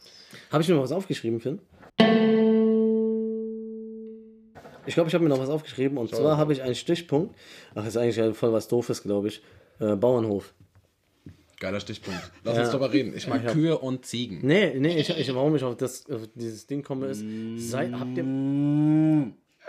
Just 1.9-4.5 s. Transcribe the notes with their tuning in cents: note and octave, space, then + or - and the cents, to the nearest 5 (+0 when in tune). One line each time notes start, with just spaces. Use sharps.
A3 +10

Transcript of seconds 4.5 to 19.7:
Ich glaube, ich habe mir noch was aufgeschrieben. Und zwar habe ich einen Stichpunkt. Ach, ist eigentlich ja voll was Doofes, glaube ich. Äh, Bauernhof. Geiler Stichpunkt. Lass Ja. uns drüber reden. Ich mag hab- Kühe und Ziegen. Nee, nee, ich, ich, warum ich auf, das, auf dieses Ding komme, ist, sei, habt ihr...